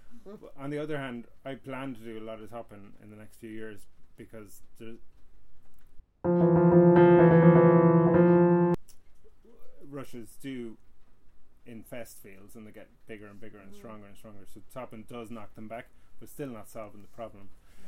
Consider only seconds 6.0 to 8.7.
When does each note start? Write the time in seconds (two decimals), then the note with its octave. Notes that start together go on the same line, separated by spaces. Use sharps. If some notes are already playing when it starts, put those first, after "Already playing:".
6.24 F3
6.40 E3
6.56 F3
6.72 F3
6.96 F3
7.19 E3
7.31 E3
7.42 F3
7.55 E3
8.06 E3
8.14 F3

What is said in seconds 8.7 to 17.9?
rushes do infest fields and they get bigger and bigger and Mm. stronger and stronger. So topping does knock them back, but still not solving the problem.